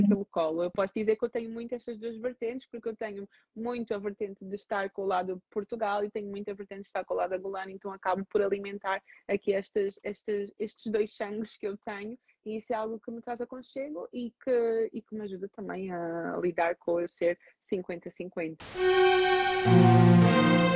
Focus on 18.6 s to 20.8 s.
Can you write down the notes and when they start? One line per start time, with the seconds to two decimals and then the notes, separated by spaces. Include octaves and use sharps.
18.73 F#4 G5
19.65 A#2 F3 F#4
20.22 D#3 A#3 C5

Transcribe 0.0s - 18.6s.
aquele colo. Eu posso dizer que eu tenho muito estas duas vertentes porque eu tenho muito a vertente de estar com o lado de Portugal e tenho muito a vertente de estar com o lado angolano, então acabo por alimentar aqui estes, estes, estes dois sangues que eu tenho e isso é algo que me traz aconchego e que, e que me ajuda também a lidar com eu ser 50-50.